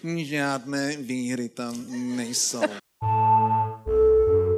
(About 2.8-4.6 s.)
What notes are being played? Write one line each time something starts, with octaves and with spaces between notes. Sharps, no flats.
A2 A5
C2 A4
F#2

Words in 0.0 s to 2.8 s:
Žádné výhry tam nejsou.